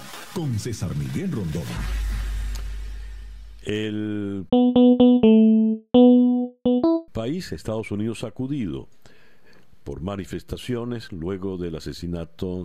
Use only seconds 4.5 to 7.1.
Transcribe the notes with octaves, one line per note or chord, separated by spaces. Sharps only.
B3
B3
B3
A3
B3
B3
E4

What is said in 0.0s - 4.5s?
con César Miguel Rondón. El